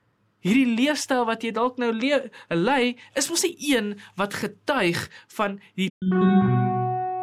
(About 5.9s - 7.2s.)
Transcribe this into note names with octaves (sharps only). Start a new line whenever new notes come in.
F#3
F#4
G3
B2 F#4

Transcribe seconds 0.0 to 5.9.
Hierdie leefstyl wat jy dalk nou lei, is mos nie een wat getuig van die